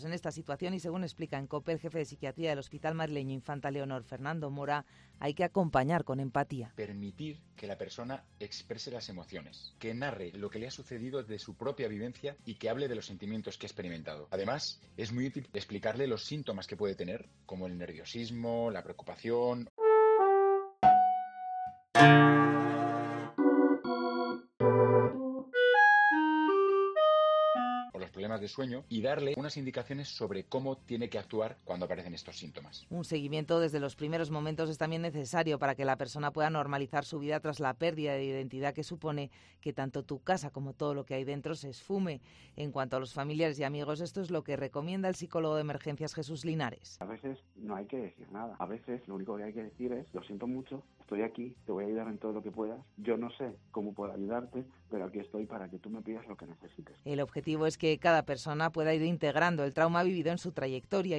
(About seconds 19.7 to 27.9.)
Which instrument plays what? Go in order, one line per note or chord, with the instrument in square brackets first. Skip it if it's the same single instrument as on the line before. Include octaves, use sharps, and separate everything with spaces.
[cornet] A4
G4
[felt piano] F#5
[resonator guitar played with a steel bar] A#2 D3
[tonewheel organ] C#4 D4 F#4 B4
B3 F4 C#6
A#2 B3 G4 A4 B4 D5
C4
[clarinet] B4
G#5
D#4
G4
G4
D#5
B3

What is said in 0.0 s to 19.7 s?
En esta situación, y según explica en COPE el jefe de psiquiatría del Hospital Madrileño Infanta Leonor, Fernando Mora, hay que acompañar con empatía. permitir que la persona exprese las emociones, que narre lo que le ha sucedido de su propia vivencia y que hable de los sentimientos que ha experimentado. Además, es muy útil explicarle los síntomas que puede tener, como el nerviosismo, la preocupación